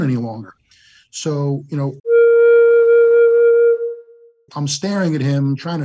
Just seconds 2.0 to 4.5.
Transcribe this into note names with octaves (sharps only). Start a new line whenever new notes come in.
A#4